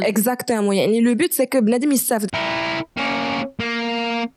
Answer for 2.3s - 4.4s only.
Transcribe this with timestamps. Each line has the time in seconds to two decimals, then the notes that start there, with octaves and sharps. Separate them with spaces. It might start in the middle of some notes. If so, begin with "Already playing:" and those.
2.34 E4 A#4
2.97 A#3 C#4
3.60 A#3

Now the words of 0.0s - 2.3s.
exactement يعني le but c'est que بنادم يستافد